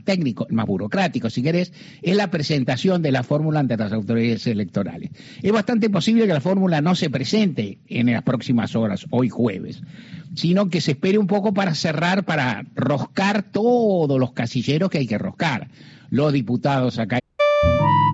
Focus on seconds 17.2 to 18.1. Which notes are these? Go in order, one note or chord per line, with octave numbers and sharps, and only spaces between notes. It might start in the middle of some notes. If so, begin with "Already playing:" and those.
D5
E1 F2 B2
G#2 D3 E3 A#5 B5